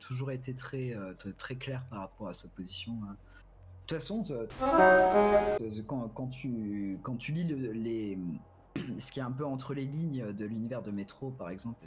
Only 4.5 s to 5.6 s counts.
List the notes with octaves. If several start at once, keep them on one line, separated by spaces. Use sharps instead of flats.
C4
C#4
E4
F#3 D#4
G#3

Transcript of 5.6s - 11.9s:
quand, quand tu, quand tu lis le- les, ce qui est un peu entre les lignes de l'univers de Métro, par exemple, et